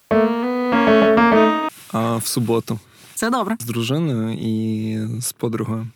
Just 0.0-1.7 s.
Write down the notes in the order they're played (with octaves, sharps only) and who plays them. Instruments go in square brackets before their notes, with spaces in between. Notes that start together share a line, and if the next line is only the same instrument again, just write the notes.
[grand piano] A3 [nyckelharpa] A#3
[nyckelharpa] B3
[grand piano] A#3 [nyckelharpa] C#4
[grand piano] A3
A3
A#3
[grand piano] A3 [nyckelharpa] D#4